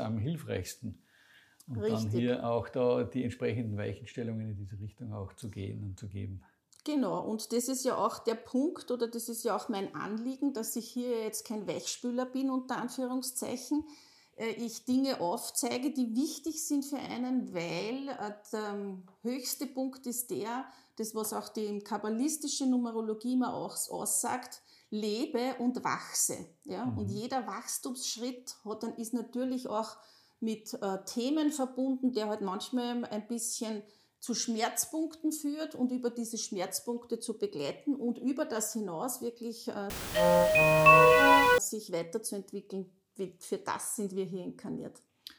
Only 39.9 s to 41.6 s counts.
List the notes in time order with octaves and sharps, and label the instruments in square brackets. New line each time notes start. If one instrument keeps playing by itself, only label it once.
[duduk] F3 [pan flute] D#5
[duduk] D#3 [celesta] D#7
[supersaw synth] B4 [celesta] C#6 E7
[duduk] C#4